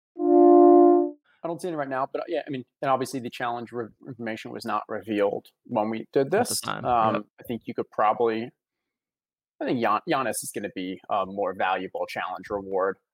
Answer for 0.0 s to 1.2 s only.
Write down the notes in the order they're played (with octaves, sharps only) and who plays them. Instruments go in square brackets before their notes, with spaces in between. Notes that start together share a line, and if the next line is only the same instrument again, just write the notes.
[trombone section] D4 F4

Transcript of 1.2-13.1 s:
I don't see any right now, but yeah, I mean, and obviously the challenge re- information was not revealed when we did this. Um, yep. I think you could probably, I think Gian- Giannis is going to be a more valuable challenge reward